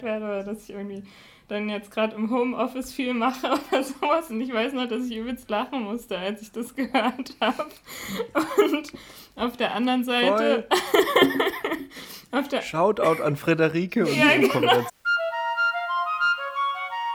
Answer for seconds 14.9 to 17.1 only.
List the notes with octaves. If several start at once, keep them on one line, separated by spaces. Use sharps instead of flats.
F6
E5
A#5
F6
F5
C6
D#6
F6
C#5
C#6
F#5
A#5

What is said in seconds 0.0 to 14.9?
werde oder dass ich irgendwie dann jetzt gerade im Homeoffice viel mache oder sowas. Und ich weiß noch, dass ich übelst lachen musste, als ich das gehört habe. Und auf der anderen Seite, auf der, Shoutout an Friederike und Ja, ja, genau. kommt